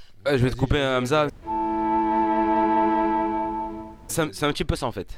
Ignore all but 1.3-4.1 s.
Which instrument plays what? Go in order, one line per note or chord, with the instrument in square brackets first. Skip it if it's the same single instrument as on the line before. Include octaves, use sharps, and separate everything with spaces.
[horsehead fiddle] A3 E4 [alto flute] A5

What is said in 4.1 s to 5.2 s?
C'est un, c'est un petit peu ça en fait.